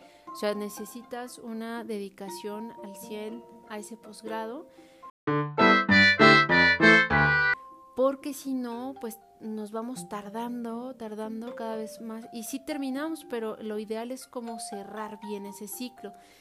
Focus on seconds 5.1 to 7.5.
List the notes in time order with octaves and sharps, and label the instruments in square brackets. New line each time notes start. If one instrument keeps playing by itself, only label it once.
[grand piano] D3
[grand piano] G3 B3 E4 A4 [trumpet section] C5 E5
[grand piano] G2 [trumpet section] B4 D5
[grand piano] D3 A3 E4 G4 [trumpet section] C5 E5
[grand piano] F2 [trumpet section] B4 D5
[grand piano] E3 A3 [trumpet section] A4 C5
[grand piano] D2 [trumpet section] G4 B4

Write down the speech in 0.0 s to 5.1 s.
O sea, necesitas una dedicación al 100 a ese posgrado,